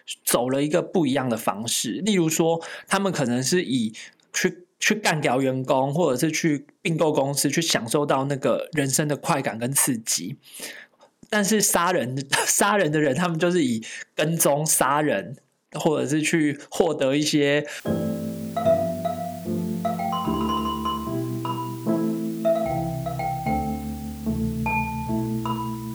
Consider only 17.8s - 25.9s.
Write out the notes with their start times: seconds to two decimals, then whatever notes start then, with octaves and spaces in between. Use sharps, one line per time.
17.85 G2 E3 A3 C4 G4 D5
18.57 F5
18.65 G2 F3 B3 E5
19.05 F5
19.45 G2 F3 A3
19.85 F5
19.99 G5
20.12 C6
20.25 D2 D3 A3 E4 G4 B5
20.34 C6
20.41 B5
20.49 C6
20.57 B5
20.65 C6
20.85 C6
21.06 B2 G3 B3 E4 G4
21.45 B5
21.86 E3 A3 C4 E4
22.45 E5
22.56 F5
22.66 C2 C3 E3 G5
23.06 F5
23.19 G5
23.45 D2 D3 A3 C4 G5
24.26 D2 C3 E3 A3
24.66 A5
25.07 C2 B2 A3 E4
25.46 B5